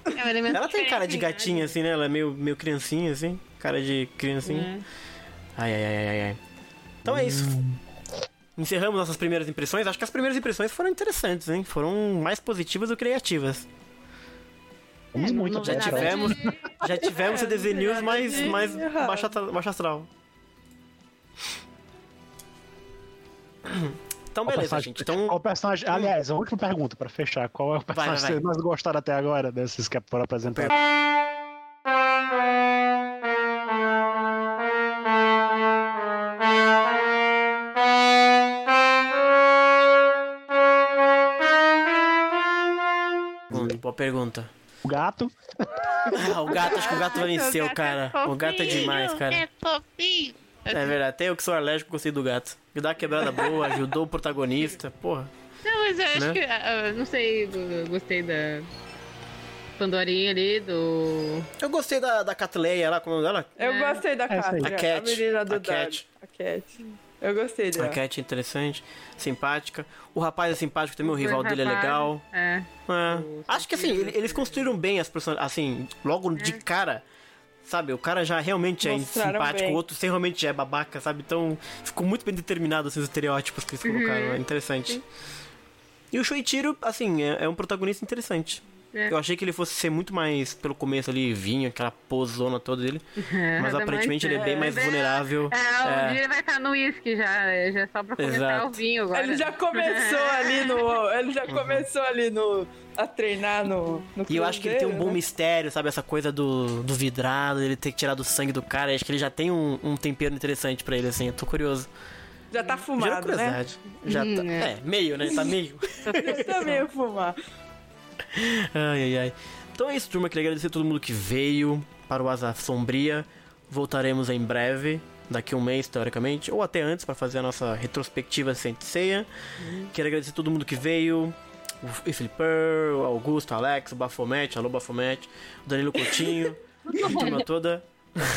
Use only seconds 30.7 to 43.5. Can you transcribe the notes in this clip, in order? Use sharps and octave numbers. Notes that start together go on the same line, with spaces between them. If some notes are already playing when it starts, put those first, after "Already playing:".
Already playing: D4
C4
B3
A#3
A3
A3
A#3
A3
A3
G#3
A3
A#3
B3
C4
C#4
C#4
C#4
D#4
E4
F4
F4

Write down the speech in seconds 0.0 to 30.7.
É um Ela tem cara de diferente, gatinha, assim, né? Ela é meio, meio criancinha, assim. Cara de criancinha. né? Ai, ai, ai, ai, ai. Então é isso. Encerramos nossas primeiras impressões. Acho que as primeiras impressões foram interessantes, hein? Foram mais positivas do que criativas. É, muito Já tivemos, de- já tivemos CDZ News mais, de mais baixa, baixa astral. Então, Qual beleza, gente. Então, Qual personagem. Aliás, a última pergunta pra fechar. Qual é o personagem vai, que vocês mais gostaram até agora desses que foram apresentados?